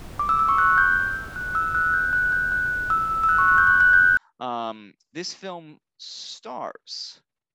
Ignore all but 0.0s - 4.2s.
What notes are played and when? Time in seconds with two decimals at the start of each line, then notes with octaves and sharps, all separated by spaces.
0.19 D6
0.29 E6
0.39 E6
0.49 C#6
0.58 F#6
0.78 G6
1.36 F#6
1.55 E6
1.75 F#6
1.94 G6
2.13 F#6
2.32 G6
2.52 F#6
2.90 E6
3.23 E6
3.29 F#6
3.38 C#6
3.48 F#6
3.58 G6
3.67 F#6
3.80 F#6
3.93 G6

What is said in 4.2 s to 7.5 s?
Um, this film stars